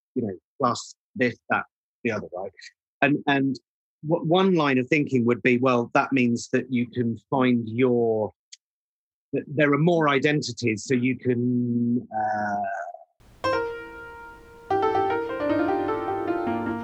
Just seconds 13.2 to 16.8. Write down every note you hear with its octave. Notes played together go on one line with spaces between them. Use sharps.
C5
A#4
G4
A4
G4
A#4
C5
D4
D#4
F4
G4
A4
G4
F4
A#3
A#3